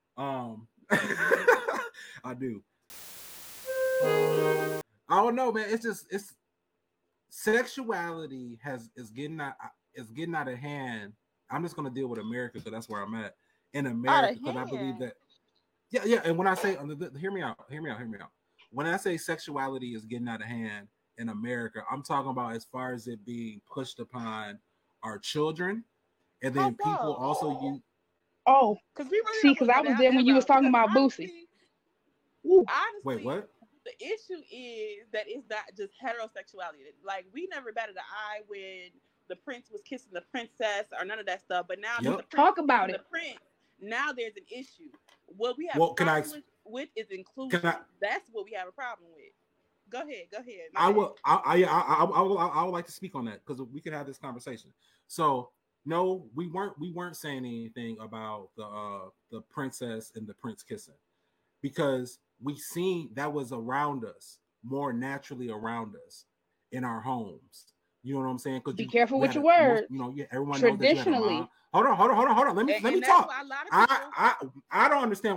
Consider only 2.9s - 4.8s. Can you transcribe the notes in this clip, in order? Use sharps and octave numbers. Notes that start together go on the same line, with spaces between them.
C5
D#3 B3 G#4
D#4 G4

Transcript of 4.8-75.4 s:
I don't know, man. It's just it's sexuality has is getting out is getting out of hand I'm just gonna deal with America because that's where I'm at in America because I believe that. Yeah, yeah. And when I say, hear me out, hear me out, hear me out. When I say sexuality is getting out of hand in America, I'm talking about as far as it being pushed upon our children, and then people also you. Oh, because we really see, because I was there when you was talking about Boosie. Honestly, Wait, what? The issue is that it's not just heterosexuality. Like we never batted an eye when the prince was kissing the princess or none of that stuff. But now yep. talk about it. The prince. Now there's an issue. What we have well, can I, with, with is inclusion. I, That's what we have a problem with. Go ahead. Go ahead. I will. I, I, I, I, I, would, I would like to speak on that because we could have this conversation. So no, we weren't we weren't saying anything about the uh the princess and the prince kissing because we seen that was around us more naturally around us in our homes. You know what I'm saying? Be you, careful you with your words. You know, yeah, everyone traditionally. Knows hold on, hold on, hold on, hold on. Let me and, let me talk. I, I I don't understand